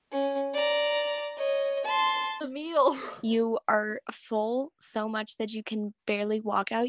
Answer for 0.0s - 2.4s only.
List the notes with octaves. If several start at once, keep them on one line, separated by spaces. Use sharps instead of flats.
C#4
D5 A#5
C#5 D#5
A5 C6